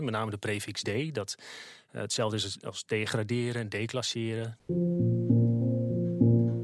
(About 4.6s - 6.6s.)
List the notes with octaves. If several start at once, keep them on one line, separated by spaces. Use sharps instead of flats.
F3
A#2
A#2
C4
F3
A#2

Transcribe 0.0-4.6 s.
met name de prefix D, dat hetzelfde is als degraderen en declasseren.